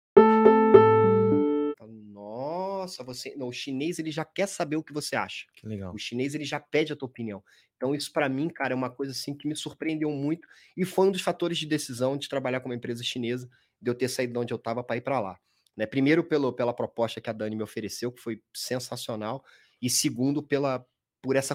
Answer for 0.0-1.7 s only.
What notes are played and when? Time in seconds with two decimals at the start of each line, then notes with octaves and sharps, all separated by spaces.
0.17 A3 A4
0.45 C4 A4
0.74 A2 A4
1.03 G3
1.32 D4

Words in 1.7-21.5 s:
falo, nossa, você, não, o chinês ele já quer saber o que você acha. Que legal. O chinês ele já pede a tua opinião. Então isso para mim, cara, é uma coisa assim que me surpreendeu muito e foi um dos fatores de decisão de trabalhar com uma empresa chinesa, de eu ter saído de onde eu estava para ir para lá. Né? Primeiro pelo, pela proposta que a Dani me ofereceu, que foi sensacional, e segundo pela por essa